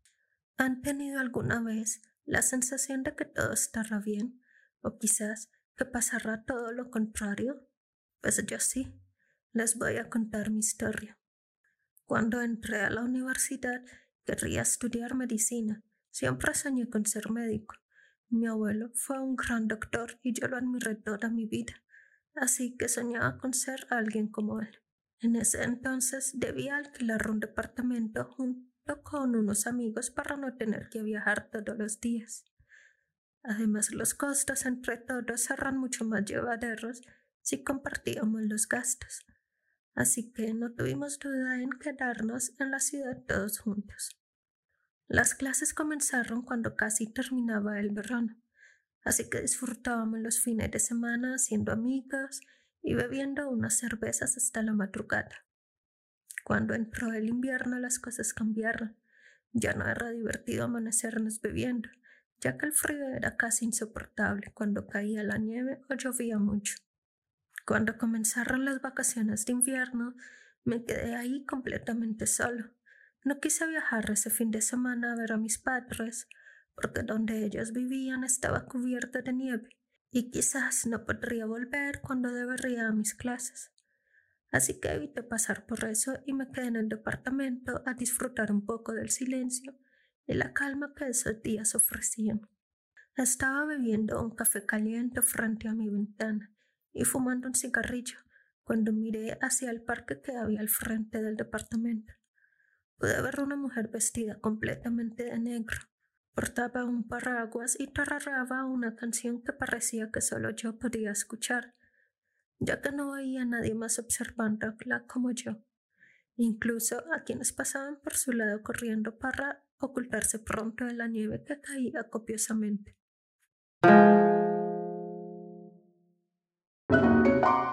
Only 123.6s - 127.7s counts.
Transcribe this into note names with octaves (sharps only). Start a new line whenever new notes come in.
F3 G#3
F#1 C3 E5 F#6
D#2 A#2 D#4 F#4 D#5
C3 C#5 C#7
F#5 A#5 C6 D6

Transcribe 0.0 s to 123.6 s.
¿Han tenido alguna vez la sensación de que todo estará bien? ¿O quizás que pasará todo lo contrario? Pues yo sí. Les voy a contar mi historia. Cuando entré a la universidad querría estudiar medicina. Siempre soñé con ser médico. Mi abuelo fue un gran doctor y yo lo admiré toda mi vida. Así que soñaba con ser alguien como él. En ese entonces debía alquilar un departamento junto con unos amigos para no tener que viajar todos los días. Además, los costos entre todos serán mucho más llevaderos si compartíamos los gastos. Así que no tuvimos duda en quedarnos en la ciudad todos juntos. Las clases comenzaron cuando casi terminaba el verano, así que disfrutábamos los fines de semana siendo amigas y bebiendo unas cervezas hasta la madrugada. Cuando entró el invierno las cosas cambiaron. Ya no era divertido amanecernos bebiendo, ya que el frío era casi insoportable cuando caía la nieve o llovía mucho. Cuando comenzaron las vacaciones de invierno, me quedé ahí completamente solo. No quise viajar ese fin de semana a ver a mis padres, porque donde ellos vivían estaba cubierto de nieve, y quizás no podría volver cuando debería a mis clases. Así que evité pasar por eso y me quedé en el departamento a disfrutar un poco del silencio y la calma que esos días ofrecían. Estaba bebiendo un café caliente frente a mi ventana y fumando un cigarrillo cuando miré hacia el parque que había al frente del departamento. Pude ver una mujer vestida completamente de negro. Portaba un paraguas y tararraba una canción que parecía que solo yo podía escuchar, ya que no veía a nadie más observándola como yo, incluso a quienes pasaban por su lado corriendo para ocultarse pronto de la nieve que caía copiosamente.